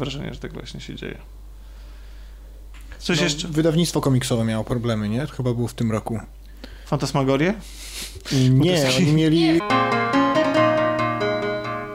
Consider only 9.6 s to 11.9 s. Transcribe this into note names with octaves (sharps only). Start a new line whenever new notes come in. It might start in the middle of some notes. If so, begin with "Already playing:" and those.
Already playing: G#3
A#2 C4
A#2 A#3
F3 C#4
F3 D#4
C#4
A#2 D#4
A#2
A#2
G#3
G#3
A#2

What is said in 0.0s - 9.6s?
wrażenie, że tak właśnie się dzieje. Coś No, jeszcze? Wydawnictwo komiksowe miało problemy, nie? To chyba było w tym roku. Fantasmagorie? Nie, oni mieli...